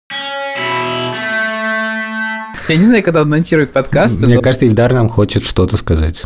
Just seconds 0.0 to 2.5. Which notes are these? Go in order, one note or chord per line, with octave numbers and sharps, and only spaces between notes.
C#4
B2 E4
A3